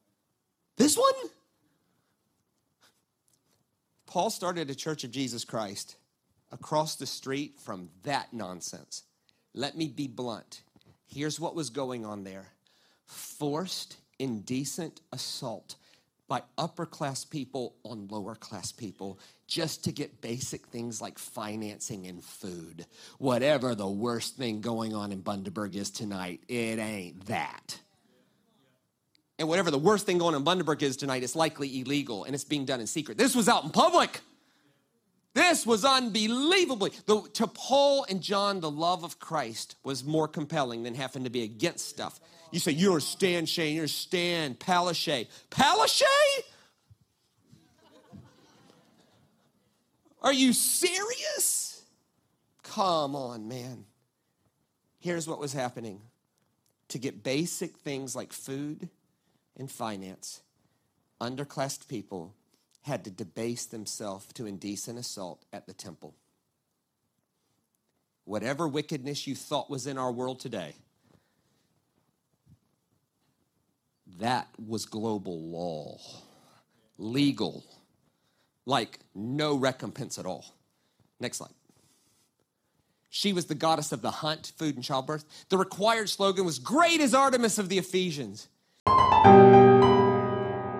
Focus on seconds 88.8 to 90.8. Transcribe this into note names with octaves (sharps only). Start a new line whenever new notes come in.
C6
B5
A5
B2 G3 G5
G5
B5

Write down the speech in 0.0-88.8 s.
This one? Paul started a church of Jesus Christ across the street from that nonsense. Let me be blunt. Here's what was going on there forced, indecent assault by upper class people on lower class people just to get basic things like financing and food. Whatever the worst thing going on in Bundaberg is tonight, it ain't that. And whatever the worst thing going on in Bundaberg is tonight, it's likely illegal and it's being done in secret. This was out in public. This was unbelievably. The, to Paul and John, the love of Christ was more compelling than having to be against stuff. You say, you're Stan Shane, you're Stan Palaszczuk. Palaszczuk? Are you serious? Come on, man. Here's what was happening to get basic things like food and finance, underclassed people had to debase themselves to indecent assault at the temple. Whatever wickedness you thought was in our world today, that was global law, legal, like no recompense at all. Next slide. She was the goddess of the hunt, food, and childbirth. The required slogan was Great as Artemis of the Ephesians.